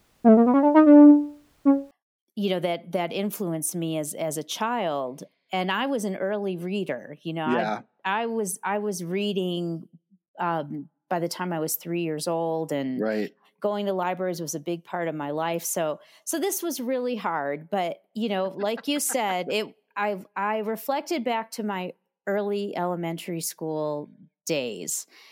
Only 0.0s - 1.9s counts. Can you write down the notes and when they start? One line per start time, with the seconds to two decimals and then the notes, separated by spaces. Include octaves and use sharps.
0.24 A#3
0.28 A3
0.37 A#3
0.46 B3
0.54 C#4
0.63 D4
0.74 D#4
0.86 D4
1.65 C#4